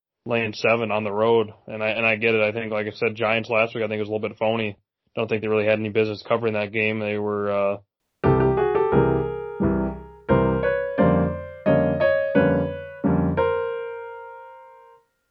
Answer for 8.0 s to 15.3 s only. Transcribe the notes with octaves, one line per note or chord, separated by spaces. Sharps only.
C2 C3 E3 G3 G4 A4
G4
F#4 G#4
G4 A4
C2 C3 E3 G3 G#4 A#4
C2 C3 E3 G3
C2 C3 E3 G3 A#4 C5
B4 C#5
F2 D3 G3 A#3 C#4 C5 D5
F2 D3 G3 A#3 C#4 C#5 D#5
C#5 D#5
F2 D3 G3 A#3 C#4 B4 C#5
F2 D3 G3 A#3 C#4
A#4 C5